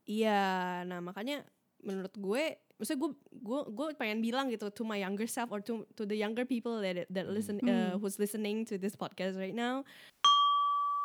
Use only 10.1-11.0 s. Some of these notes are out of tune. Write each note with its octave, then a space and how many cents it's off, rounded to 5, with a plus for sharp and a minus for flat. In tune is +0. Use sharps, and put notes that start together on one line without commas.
D6 -35